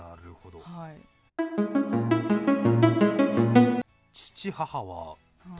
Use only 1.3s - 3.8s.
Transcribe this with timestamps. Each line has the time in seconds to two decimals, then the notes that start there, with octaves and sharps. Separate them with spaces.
1.39 E4
1.58 G#3
1.75 C#4
1.93 A#2
2.11 E4
2.30 G#3
2.47 C#4
2.65 A#2
2.83 E4
3.01 G#3
3.19 C#4
3.37 A#2
3.55 B3